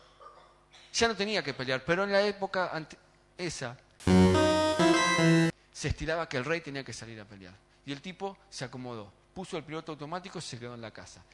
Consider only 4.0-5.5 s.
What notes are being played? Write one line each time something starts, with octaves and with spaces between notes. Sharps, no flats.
F#2 F#3
D#4
F3 E4
C5 B6
E3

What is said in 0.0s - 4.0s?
Ya no tenía que pelear, pero en la época esa